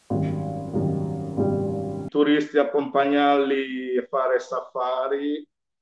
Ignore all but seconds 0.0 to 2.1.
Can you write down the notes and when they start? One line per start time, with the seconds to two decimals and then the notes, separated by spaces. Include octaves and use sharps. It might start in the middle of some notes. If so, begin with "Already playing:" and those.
0.10 G#1 F#2 D#3 G3
0.73 G#1 F#2 D#3 G3
1.37 G#1 F#2 D#3 G3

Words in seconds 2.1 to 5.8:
turisti accompagnarli a fare safari.